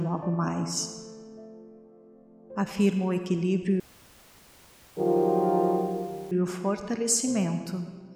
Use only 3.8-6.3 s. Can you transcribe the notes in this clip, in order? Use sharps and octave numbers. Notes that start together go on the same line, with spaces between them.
D#3 F3 F#3 F4 G4 A#4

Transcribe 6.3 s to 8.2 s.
e o fortalecimento